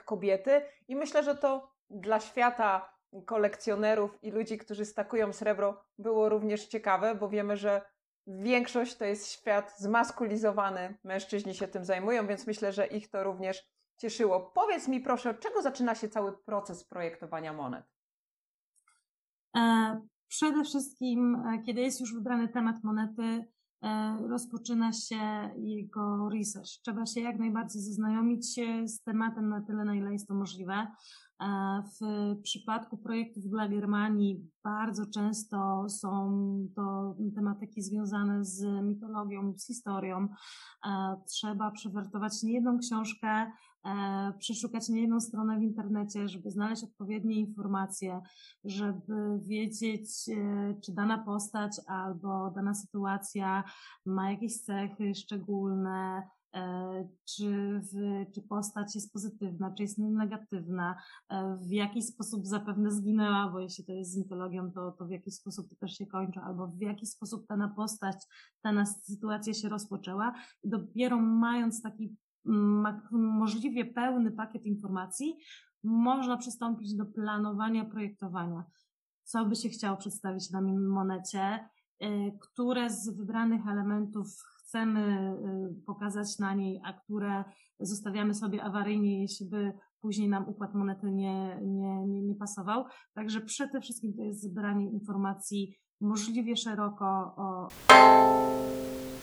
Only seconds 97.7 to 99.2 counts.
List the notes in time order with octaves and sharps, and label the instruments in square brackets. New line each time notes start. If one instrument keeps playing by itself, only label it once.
[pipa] C3 G#3 A4